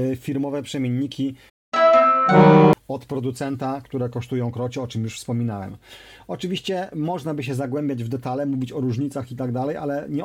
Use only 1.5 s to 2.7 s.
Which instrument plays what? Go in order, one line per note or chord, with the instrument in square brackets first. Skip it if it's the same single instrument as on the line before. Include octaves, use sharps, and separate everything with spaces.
[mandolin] E4 E5
C4
[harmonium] D#3 F#3 G3 [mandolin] F#5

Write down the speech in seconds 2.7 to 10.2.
od producenta, które kosztują krocie, o czym już wspominałem. Oczywiście można by się zagłębiać w detale, mówić o różnicach i tak dalej, ale nie